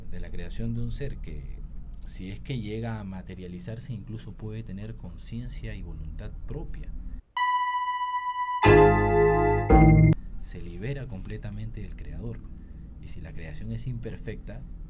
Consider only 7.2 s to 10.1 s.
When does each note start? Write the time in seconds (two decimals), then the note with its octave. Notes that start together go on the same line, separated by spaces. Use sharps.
7.37 B5
8.62 G#1 G#2 F4 G#4 A5 B6
9.69 A1 F2 A2 D#3 C7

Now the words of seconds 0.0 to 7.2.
De la creación de un ser que si es que llega a materializarse incluso puede tener conciencia y voluntad propia